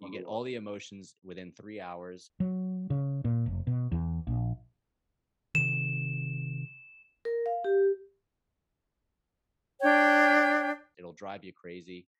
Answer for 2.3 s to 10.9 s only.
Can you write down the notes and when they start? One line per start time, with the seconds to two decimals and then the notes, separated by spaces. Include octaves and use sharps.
2.40 F#3
2.90 C#3
3.25 A#2
3.46 F1
3.67 B2
3.92 E2
4.27 A#1
5.55 C3 D#3 E7
7.25 A#4
7.46 F5
7.64 G4
9.81 D4 C#5 G5